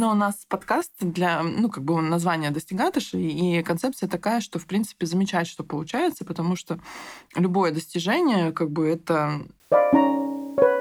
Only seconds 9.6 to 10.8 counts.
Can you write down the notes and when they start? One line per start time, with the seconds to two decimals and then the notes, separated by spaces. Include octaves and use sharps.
9.72 C5 D5 D#5 F5 B5
9.93 C#4 D#4 A#5 C#6
10.58 B4 C#5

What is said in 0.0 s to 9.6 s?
Ну, у нас подкаст для, ну, как бы название «Достигаторши», и концепция такая, что, в принципе, замечать, что получается, потому что любое достижение, как бы, это